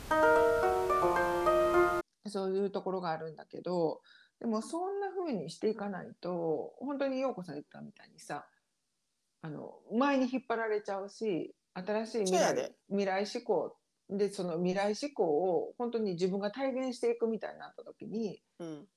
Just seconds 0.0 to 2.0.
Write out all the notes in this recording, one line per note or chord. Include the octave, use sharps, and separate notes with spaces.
D#4
A#4
E5
F#4
D5
F3
C5
D#5
F4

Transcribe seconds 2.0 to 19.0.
そういうところがあるんだけどでもそんな風にしていかないと本当に陽子さん言ったみたいにさあの前に引っ張られちゃうし新しい未来未来志向でその未来志向を本当に自分が体現していくみたいになった時にうん。